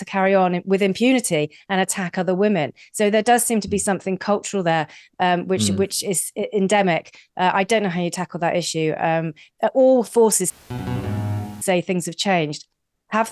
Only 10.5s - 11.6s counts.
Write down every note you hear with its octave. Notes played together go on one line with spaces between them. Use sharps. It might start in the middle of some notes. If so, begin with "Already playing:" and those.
B2
F#2
B2
G2
G#2